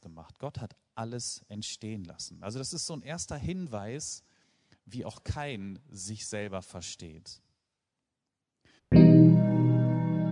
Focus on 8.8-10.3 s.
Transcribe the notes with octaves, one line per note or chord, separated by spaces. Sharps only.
B2 E3 G3 D#4